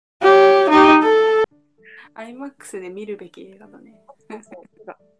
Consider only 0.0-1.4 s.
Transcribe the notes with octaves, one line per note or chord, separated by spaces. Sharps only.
G4 C#5
D#4 G4
A4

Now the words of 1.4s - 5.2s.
IMAX で見るべき映画だね。なんか